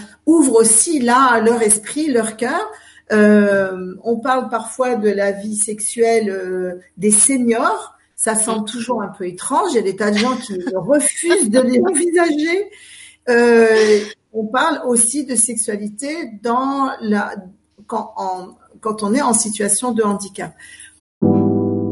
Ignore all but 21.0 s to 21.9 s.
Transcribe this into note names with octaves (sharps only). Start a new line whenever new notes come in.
G#2 E3 G3 B3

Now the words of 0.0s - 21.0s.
ouvrent aussi là leur esprit, leur cœur. Euh, on parle parfois de la vie sexuelle des seniors. Ça semble toujours un peu étrange. Il y a des tas de gens qui refusent de les envisager. Euh, on parle aussi de sexualité dans la quand, on est en situation de handicap.